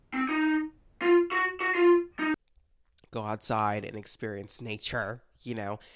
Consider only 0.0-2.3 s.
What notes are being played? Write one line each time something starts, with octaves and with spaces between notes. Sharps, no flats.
C4
D#4
F4
F#4
F#4
F4
D#4